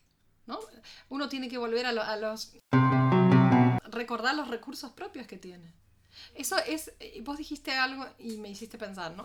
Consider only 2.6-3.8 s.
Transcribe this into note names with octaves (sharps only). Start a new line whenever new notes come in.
C3
C3
F#3
C3
B2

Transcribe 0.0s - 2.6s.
¿No? Uno tiene que volver a, lo- a los...